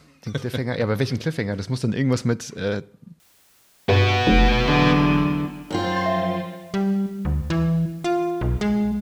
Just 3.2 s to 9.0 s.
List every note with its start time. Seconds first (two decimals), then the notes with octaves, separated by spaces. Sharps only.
3.89 G2 B3 F#4
4.27 F1
4.63 E2 D3 F#3
5.71 F#2 C4 F4 C5 C6 A6
6.06 F3 E5
6.74 G3
7.25 D2
7.50 E3
8.04 F4
8.41 B1
8.61 G#3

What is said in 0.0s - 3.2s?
Den Cliffhanger. Ja, aber welchen Cliffhanger? Das muss dann irgendwas mit, äh, äh,